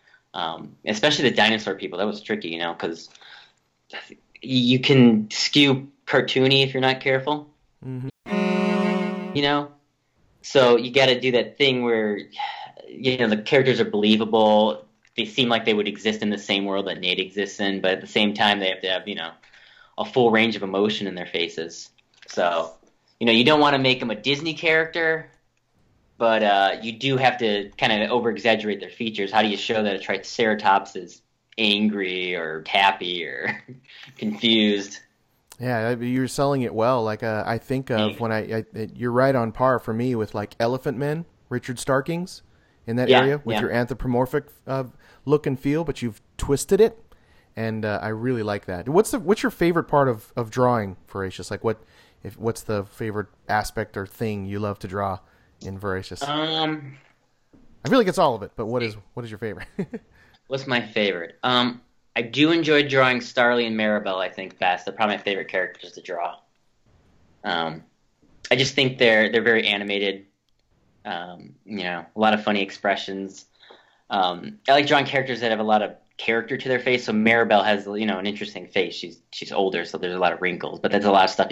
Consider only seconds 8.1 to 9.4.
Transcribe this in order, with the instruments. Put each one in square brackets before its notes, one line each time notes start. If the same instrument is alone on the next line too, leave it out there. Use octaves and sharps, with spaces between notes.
[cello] F#3 G#3